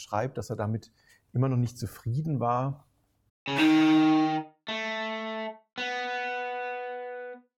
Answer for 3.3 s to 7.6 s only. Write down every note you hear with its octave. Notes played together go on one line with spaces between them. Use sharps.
C#3
D#3 D#4
A3
B3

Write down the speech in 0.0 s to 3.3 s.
schreibt, dass er damit immer noch nicht zufrieden war,